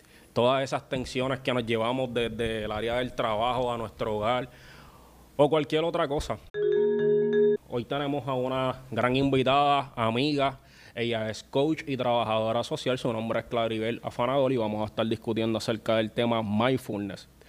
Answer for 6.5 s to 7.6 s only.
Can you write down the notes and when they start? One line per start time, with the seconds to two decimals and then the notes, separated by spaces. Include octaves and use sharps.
6.54 D#3 G#4
6.62 F#4
6.72 A#3 G#4
6.99 D#3 G#4
7.22 A#3
7.33 G#4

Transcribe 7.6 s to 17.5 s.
Hoy tenemos a una gran invitada, amiga, ella es coach y trabajadora social. Su nombre es Claribel Afanador y vamos a estar discutiendo acerca del tema mindfulness.